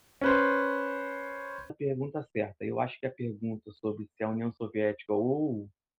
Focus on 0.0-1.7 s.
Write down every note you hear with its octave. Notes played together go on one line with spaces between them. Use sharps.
C#4 B4 C5